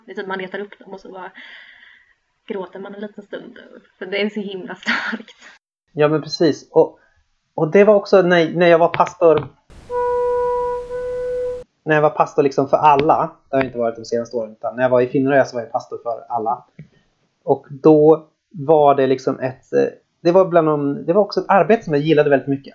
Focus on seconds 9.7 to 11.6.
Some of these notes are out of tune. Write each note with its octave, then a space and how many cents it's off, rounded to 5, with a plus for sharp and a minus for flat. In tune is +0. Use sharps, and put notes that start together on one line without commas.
B4 -15
B4 +10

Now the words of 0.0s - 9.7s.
Det är typ man letar upp dem och så bara gråter man en liten stund. För det är så himla starkt. Ja men precis. Och, och det var också när, när jag var pastor